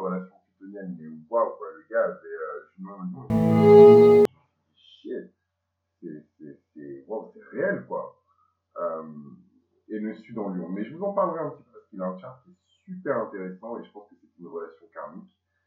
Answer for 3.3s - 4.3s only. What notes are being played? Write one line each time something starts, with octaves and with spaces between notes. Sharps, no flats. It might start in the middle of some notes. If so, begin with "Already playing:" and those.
Already playing: A2 E3
G#4
A#2